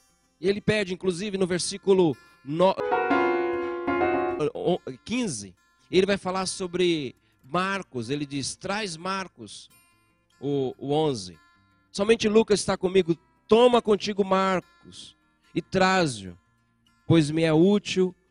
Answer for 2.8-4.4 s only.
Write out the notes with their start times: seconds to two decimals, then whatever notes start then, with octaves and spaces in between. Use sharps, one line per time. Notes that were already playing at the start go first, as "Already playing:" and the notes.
Already playing: G#4 B4
2.91 F#4 A#4
3.10 C#4 F4
3.87 C#4 F4
4.01 D#4 F#4
4.14 C#4 F4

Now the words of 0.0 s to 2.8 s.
E ele pede, inclusive, no versículo